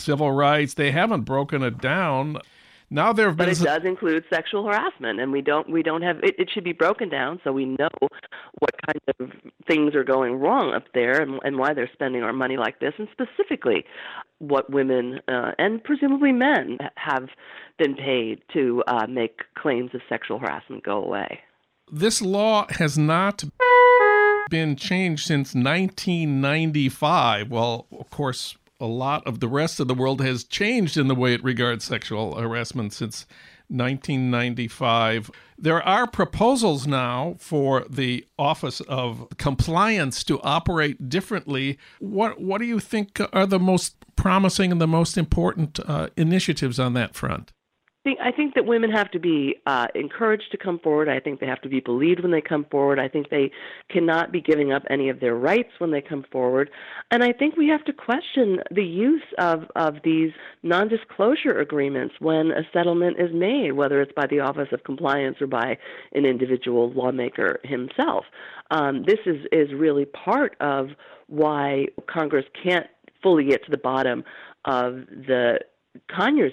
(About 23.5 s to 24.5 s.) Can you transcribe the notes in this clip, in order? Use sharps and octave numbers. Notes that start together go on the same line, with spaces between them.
B4
G#4